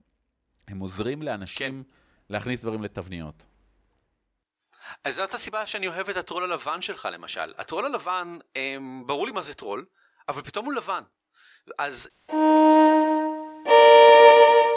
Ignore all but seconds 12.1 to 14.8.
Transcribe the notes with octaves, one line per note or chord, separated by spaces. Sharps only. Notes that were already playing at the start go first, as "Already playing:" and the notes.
D#4
A#4 D5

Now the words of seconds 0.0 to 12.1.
הם עוזרים לאנשים כן. להכניס דברים לתבניות. אז זאת הסיבה שאני אוהב את הטרול הלבן שלך למשל. הטרול הלבן, הם, ברור לי מה זה טרול, אבל פתאום הוא לבן. אז